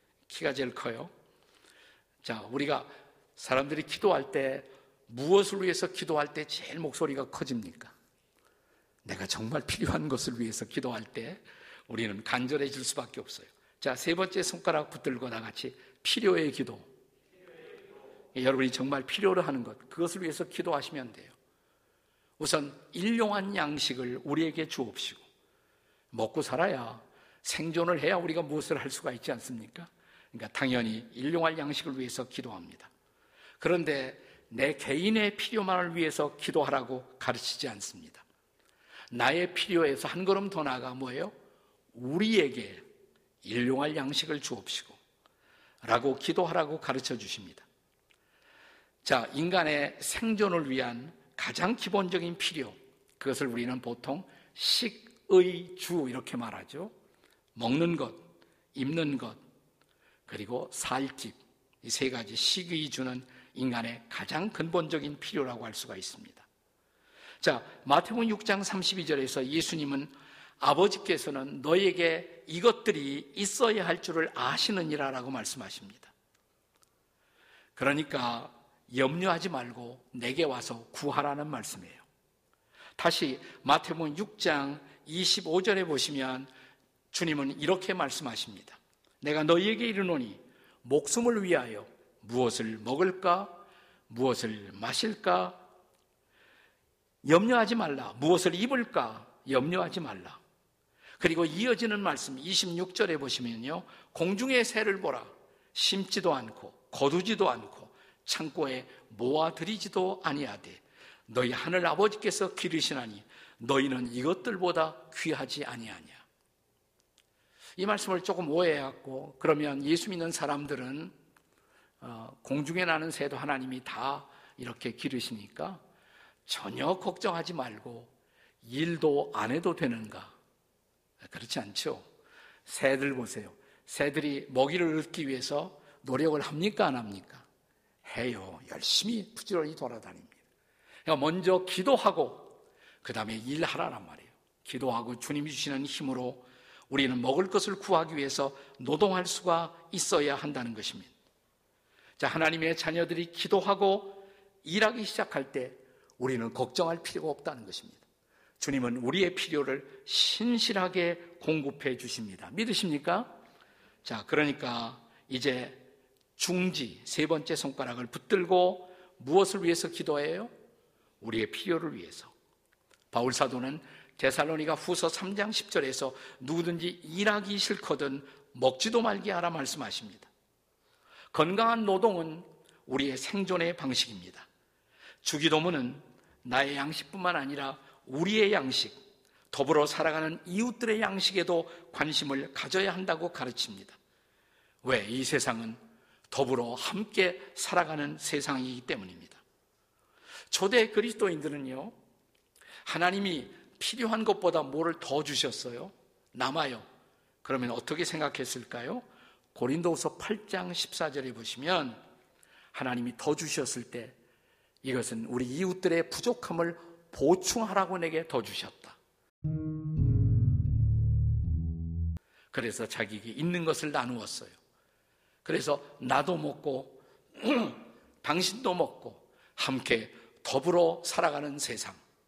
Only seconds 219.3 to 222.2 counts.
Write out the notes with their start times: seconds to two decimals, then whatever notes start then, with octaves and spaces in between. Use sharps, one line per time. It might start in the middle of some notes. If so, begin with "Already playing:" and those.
219.44 D#3
219.96 G1 E2 A#2 C#3
220.65 D1
221.44 E2